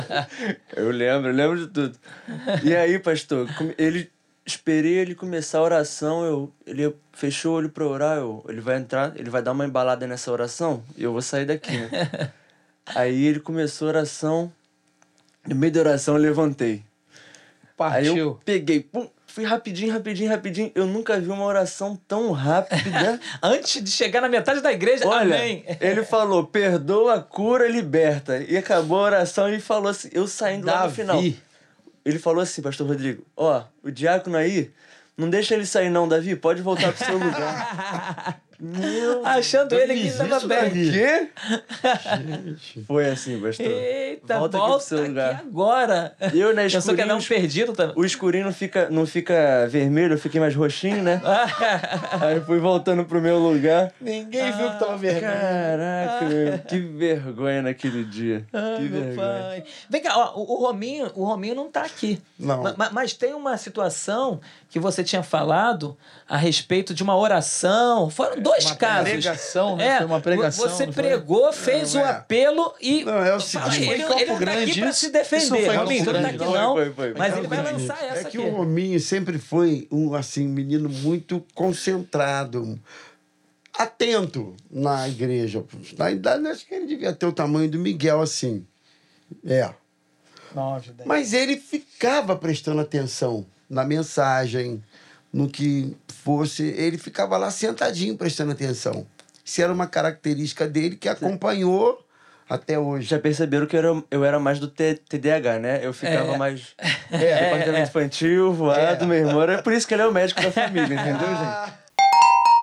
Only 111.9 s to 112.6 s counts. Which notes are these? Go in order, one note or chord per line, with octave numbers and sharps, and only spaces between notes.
G5
A#5
B5
A#5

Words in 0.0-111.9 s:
Eu lembro, eu lembro de tudo. E aí, pastor, ele esperei ele começar a oração, eu, ele fechou o olho pra orar, eu, ele vai entrar, ele vai dar uma embalada nessa oração e eu vou sair daqui, né? aí ele começou a oração, no meio da oração eu levantei. Aí eu peguei, pum, fui rapidinho, rapidinho, rapidinho. Eu nunca vi uma oração tão rápida. Antes de chegar na metade da igreja, Olha, amém. ele falou, perdoa, cura, liberta. E acabou a oração e falou assim, eu saindo lá no Davi. final. Ele falou assim, pastor Rodrigo, ó, o diácono aí, não deixa ele sair não, Davi, pode voltar pro seu lugar. Achando ele que estava bem. Quê? Foi assim, pastor. Eita, volta, volta aqui pro seu lugar. aqui agora. Eu na Pensou escurinho. que ia dar um perdido também. O escurinho não fica, não fica vermelho, eu fiquei mais roxinho, né? Aí fui voltando pro meu lugar. Ninguém viu que tava vermelho. Caraca, meu, que vergonha naquele dia. Ai, que meu vergonha. pai. Vem cá, ó, o, Rominho, o Rominho não tá aqui. Não. Ma- ma- Mas, tem uma situação que você tinha falado a respeito de uma oração. Foram dois Uma casos. pregação, né? Foi uma pregação, Você pregou, fez Não, o é. apelo e. Não, é o seguinte. ele, ele não tá aqui isso? se Isso defender. Rominho, não tá aqui não. Foi, foi, foi. Mas É ele vai lançar essa É que aqui. o Rominho sempre foi um assim menino muito concentrado, atento na igreja. Na idade, acho que ele devia ter o tamanho do Miguel, assim. É. Nove, dez. Mas ele ficava prestando atenção na mensagem, no que fosse. Ele ficava lá sentadinho prestando atenção. Isso era uma característica dele que acompanhou até hoje. Já perceberam que eu era, eu era mais do T- TDAH, né? Eu ficava É. mais. É, departamento é. infantil, voado, meu irmão. É por isso que ele é o médico da família, entendeu, gente?